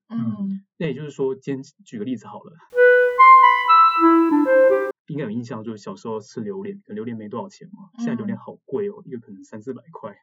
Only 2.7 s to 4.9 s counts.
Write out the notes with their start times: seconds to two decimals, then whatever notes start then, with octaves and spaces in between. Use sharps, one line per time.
2.75 B4
3.19 C6
3.43 B5
3.69 E6
4.00 E4
4.31 D4
4.46 C5
4.70 G4